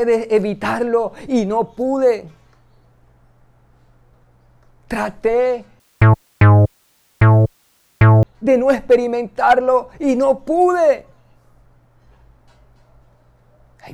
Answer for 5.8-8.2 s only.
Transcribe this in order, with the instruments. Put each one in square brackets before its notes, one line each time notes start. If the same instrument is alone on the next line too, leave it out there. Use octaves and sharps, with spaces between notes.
[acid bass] A2
G#2
A2
A2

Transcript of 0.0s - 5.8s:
de evitarlo y no pude. Traté